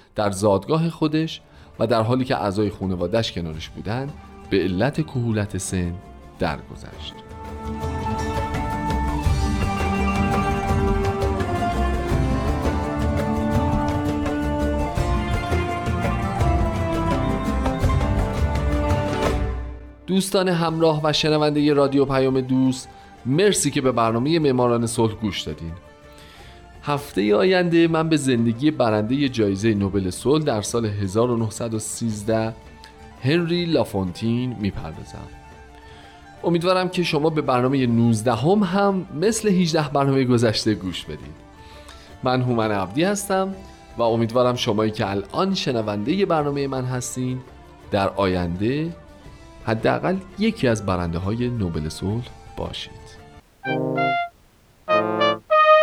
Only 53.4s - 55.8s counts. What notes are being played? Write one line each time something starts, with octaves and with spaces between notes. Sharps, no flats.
C3 D#3 G5
F5
A2 F3 D#5
D5
D#5